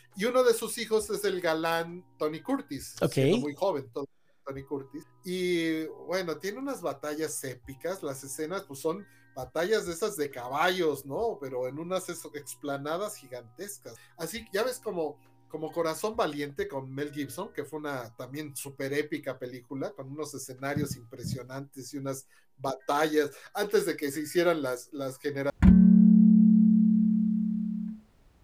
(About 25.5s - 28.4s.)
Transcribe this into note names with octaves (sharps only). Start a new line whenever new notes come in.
F#3 A3